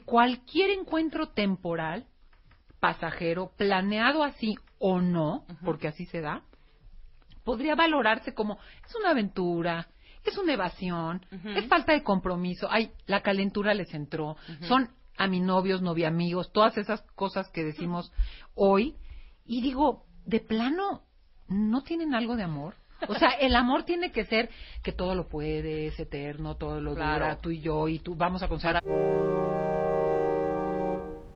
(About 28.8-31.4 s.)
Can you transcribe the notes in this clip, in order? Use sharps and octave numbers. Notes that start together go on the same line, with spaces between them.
D#3 F#3 G4